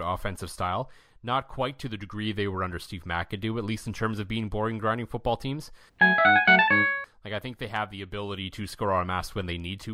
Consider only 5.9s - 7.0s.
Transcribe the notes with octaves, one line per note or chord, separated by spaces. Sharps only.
F#3 A3 G#5
E5
G#2 F#5
G#5
F#3 A3 F#5
A5
G#2 C#5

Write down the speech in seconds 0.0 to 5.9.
offensive style. Not quite to the degree they were under Steve McAdoo, at least in terms of being boring, grinding football teams.